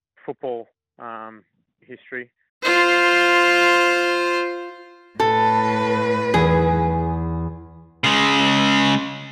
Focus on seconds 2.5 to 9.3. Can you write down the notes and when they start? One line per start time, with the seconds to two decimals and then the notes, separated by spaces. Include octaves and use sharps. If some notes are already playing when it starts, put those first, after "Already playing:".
2.63 F4 C5
5.20 A2 A4 B4
6.34 E2 G#4
8.04 C#3 G#3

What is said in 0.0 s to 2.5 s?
football um, history.